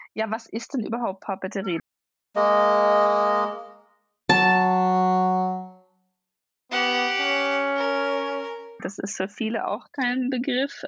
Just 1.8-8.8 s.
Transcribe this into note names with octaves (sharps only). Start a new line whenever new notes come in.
G#3 A#3 D#5
F#3 A5
B3 G4 F#5
C#4
A#4